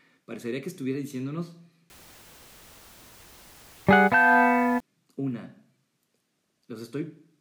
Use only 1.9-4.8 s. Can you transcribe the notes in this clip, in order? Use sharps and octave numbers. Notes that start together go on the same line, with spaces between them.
G3 G#4 F#5
B3 F5 A5 G6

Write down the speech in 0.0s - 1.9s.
parecería que estuviera diciéndonos,